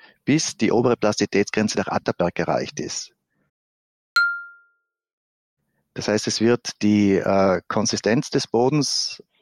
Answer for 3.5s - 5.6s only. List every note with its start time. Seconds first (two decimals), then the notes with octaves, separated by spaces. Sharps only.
4.16 F6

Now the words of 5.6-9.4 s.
Das heißt, es wird die äh, Konsistenz des Bodens